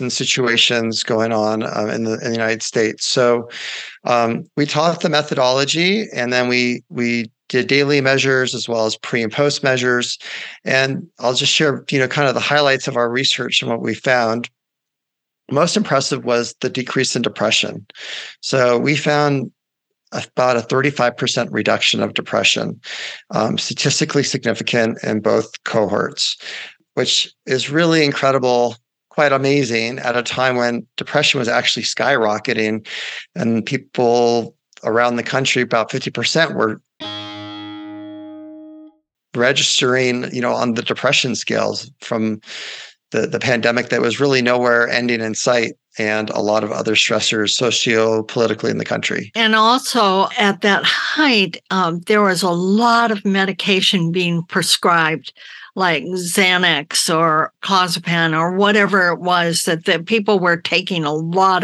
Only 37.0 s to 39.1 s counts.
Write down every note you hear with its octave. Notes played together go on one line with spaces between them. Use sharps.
D#4 G#4